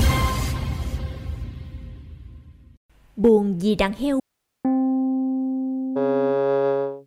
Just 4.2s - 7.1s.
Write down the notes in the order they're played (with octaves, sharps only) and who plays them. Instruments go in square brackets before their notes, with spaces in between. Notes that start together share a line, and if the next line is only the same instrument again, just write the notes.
[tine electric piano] C4
[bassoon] C#3